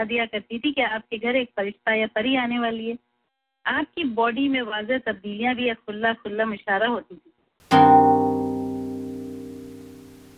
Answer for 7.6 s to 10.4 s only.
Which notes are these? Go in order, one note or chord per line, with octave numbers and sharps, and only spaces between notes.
G2 D#3 C4 F#4 A#4 C6